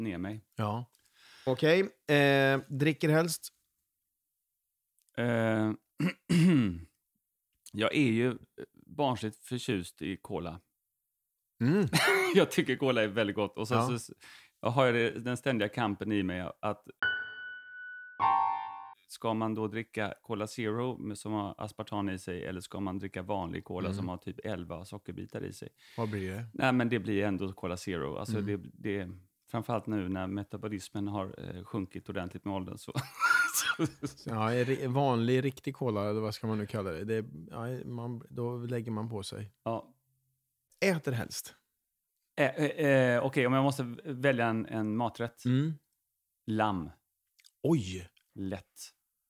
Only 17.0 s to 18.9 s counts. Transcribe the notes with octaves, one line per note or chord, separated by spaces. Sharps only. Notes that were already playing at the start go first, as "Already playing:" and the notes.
F#6
G5 A5 A#5 C6 C#6